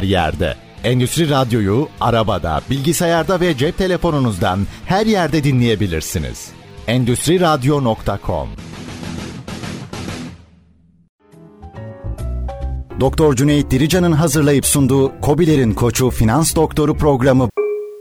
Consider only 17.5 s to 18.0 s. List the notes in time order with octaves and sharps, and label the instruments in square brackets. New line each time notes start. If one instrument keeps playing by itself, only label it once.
[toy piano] G#4